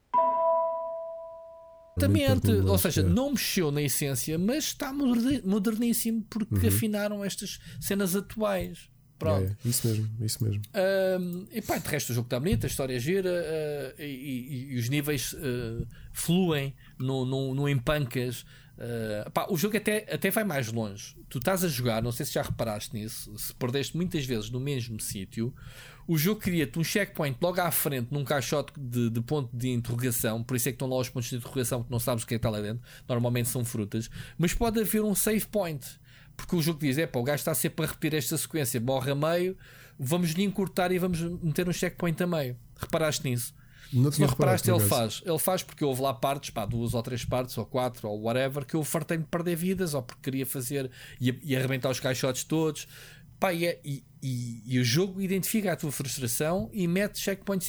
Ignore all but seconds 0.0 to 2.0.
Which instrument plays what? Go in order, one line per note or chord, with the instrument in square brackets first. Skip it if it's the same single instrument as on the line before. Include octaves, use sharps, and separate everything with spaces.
[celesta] E5 B5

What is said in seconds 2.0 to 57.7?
Exatamente, ou seja, é. não mexeu na essência, mas está moderníssimo porque uhum. afinaram estas cenas atuais. Pronto. É, isso mesmo, isso mesmo. Um, e pá, de resto o jogo está bonito, a história é gira uh, e, e, e, os níveis uh, fluem no, no, no empancas. Uh, pá, o jogo até, até vai mais longe. Tu estás a jogar, não sei se já reparaste nisso, se perdeste muitas vezes no mesmo sítio, o jogo cria-te um checkpoint logo à frente num caixote de, de, ponto de interrogação. Por isso é que estão lá os pontos de interrogação que não sabes o que é que está lá dentro. Normalmente são frutas, mas pode haver um save point. Porque o jogo diz: é pá, o gajo está sempre a repetir esta sequência, morre a meio, vamos lhe encurtar e vamos meter um checkpoint a meio. Reparaste nisso? Não Se não reparaste, ele faz. Ele faz porque houve lá partes, pá, duas ou três partes, ou quatro, ou whatever, que eu fartei de perder vidas, ou porque queria fazer e, e arrebentar os caixotes todos. Pá, e, é, e, e, e, o jogo identifica a tua frustração e mete checkpoints